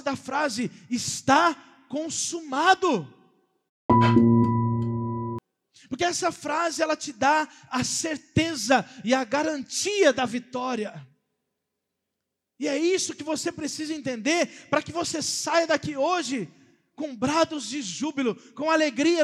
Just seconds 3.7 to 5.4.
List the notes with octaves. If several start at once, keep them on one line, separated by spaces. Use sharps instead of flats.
A#2 B5
A#2
A#2